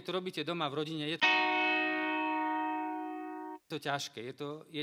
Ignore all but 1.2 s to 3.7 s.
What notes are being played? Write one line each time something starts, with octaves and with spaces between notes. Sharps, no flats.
D#4 F#4